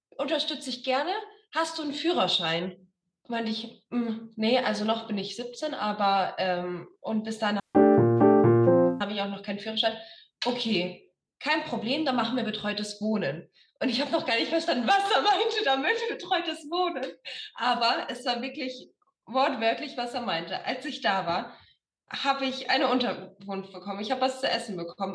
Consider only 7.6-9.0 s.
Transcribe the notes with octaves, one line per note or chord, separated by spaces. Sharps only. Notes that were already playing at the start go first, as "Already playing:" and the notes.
A3 D4 G4
A#2
A3 D4 G4
A#2
F3 C4